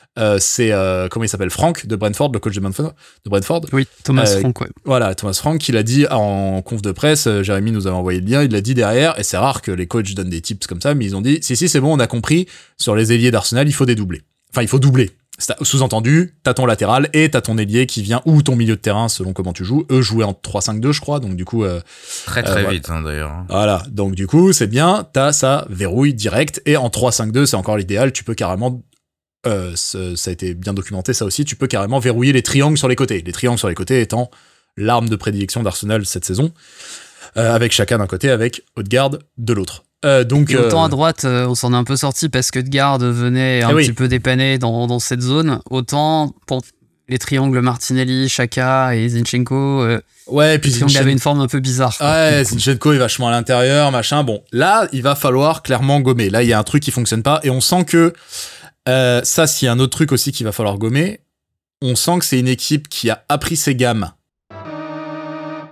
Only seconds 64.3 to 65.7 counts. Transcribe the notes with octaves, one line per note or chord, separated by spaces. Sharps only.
G2 E4
D#3 D4 D#4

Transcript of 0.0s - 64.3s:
euh, c'est, euh, comment il s'appelle? Franck de Brentford, le coach de Brentford. De Brentford. Oui, Thomas Euh, Franck, ouais. Voilà, Thomas Frank, qui l'a dit en conf de presse, euh, Jérémy nous avait envoyé le lien, il l'a dit derrière, et c'est rare que les coachs donnent des tips comme ça, mais ils ont dit, si, si, c'est bon, on a compris, sur les ailiers d'Arsenal, il faut des doublés. Enfin, il faut doubler. C'est- Sous-entendu, t'as ton latéral et t'as ton ailier qui vient, ou ton milieu de terrain, selon comment tu joues. Eux jouaient en 3-5-2, je crois, donc du coup, euh, Très très Euh, voilà. vite hein, d'ailleurs. voilà, donc du coup, c'est bien, t'as ça verrouille direct, et en 3-5-2, c'est encore l'idéal, tu peux carrément, euh, ça a été bien documenté ça aussi, tu peux carrément verrouiller les triangles sur les côtés. Les triangles sur les côtés étant l'arme de prédilection d'Arsenal cette saison, euh, avec chacun d'un côté, avec Odegaard de l'autre. Euh, donc, Et autant à droite, on s'en est un peu sorti parce que Edgard venait un Eh oui. petit peu dépanner dans, dans cette zone. Autant pour les triangles Martinelli, Chaka et Zinchenko, ouais, et puis Zinchenko- avaient une forme un peu bizarre. quoi. Ouais, Zinchenko est vachement à l'intérieur, machin. Bon, là, il va falloir clairement gommer. Là, il y a un truc qui fonctionne pas, et on sent que euh, ça, s'il y a un autre truc aussi qu'il va falloir gommer, on sent que c'est une équipe qui a appris ses gammes